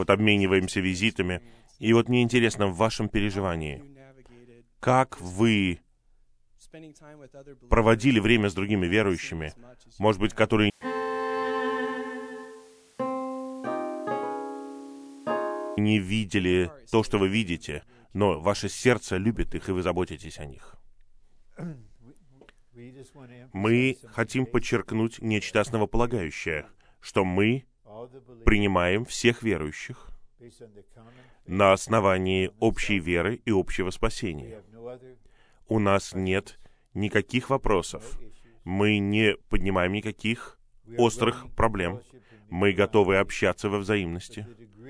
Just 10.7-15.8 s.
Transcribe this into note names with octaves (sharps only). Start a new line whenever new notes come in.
C4 A4
C4
D#4 F4 G4 G5
C#4 G#4
B4
D#4 F4 G#4 C#5